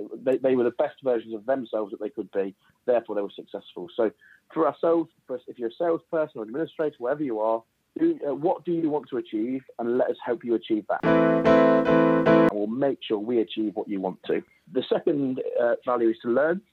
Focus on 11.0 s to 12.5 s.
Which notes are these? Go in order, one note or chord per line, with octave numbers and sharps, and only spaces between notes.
E3 A3 C4 E4 B4
E3 A3 C4 E4 B4
E3 A3 C4 E4 B4
E3 A3 C4 E4 B4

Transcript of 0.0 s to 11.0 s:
they, they were the best versions of themselves that they could be. Therefore, they were successful. So for ourselves, if you're a salesperson or administrator, wherever you are, do, uh, what do you want to achieve, and let us help you achieve that,